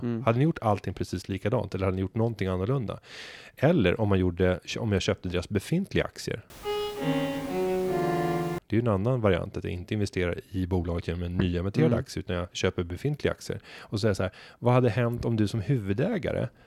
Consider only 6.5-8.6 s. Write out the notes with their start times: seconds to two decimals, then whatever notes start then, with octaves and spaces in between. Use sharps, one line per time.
6.64 G#4
6.98 D#3 C4 C#4
7.47 F#3 F#4
7.84 E2 D3 F4